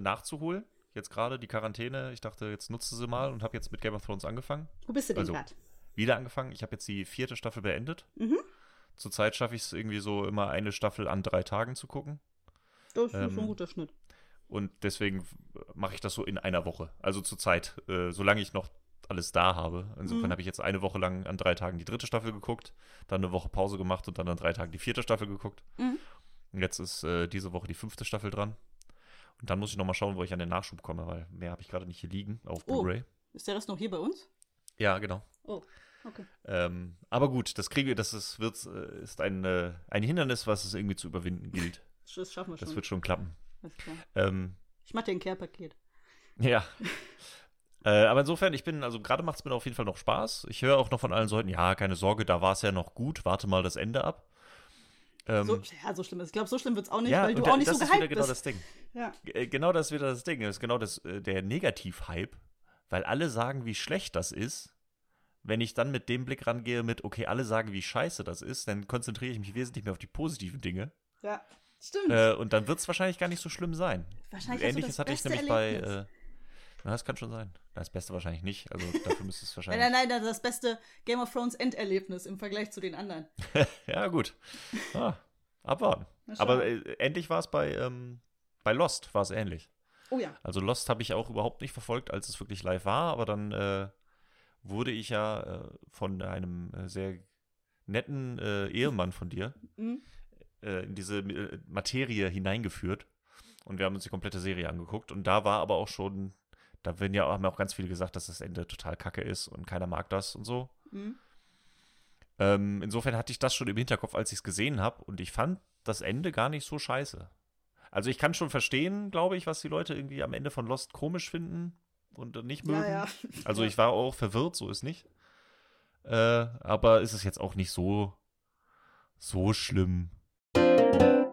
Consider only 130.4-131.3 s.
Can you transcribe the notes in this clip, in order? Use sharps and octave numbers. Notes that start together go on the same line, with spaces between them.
F3 C4 D4
A#3
C#4
B3 C4 D4